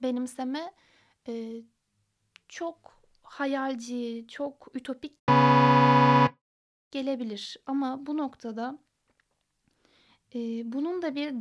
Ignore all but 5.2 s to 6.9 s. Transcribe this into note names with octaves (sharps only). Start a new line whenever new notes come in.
C#3 B3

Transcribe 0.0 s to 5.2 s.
benimseme e, çok hayalci, çok ütopik